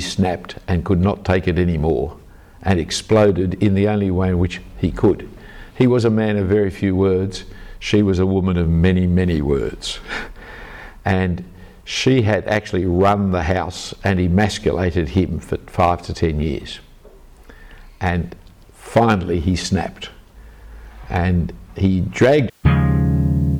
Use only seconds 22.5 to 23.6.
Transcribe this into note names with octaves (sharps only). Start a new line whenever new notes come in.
D#2 C#3 F3 G#3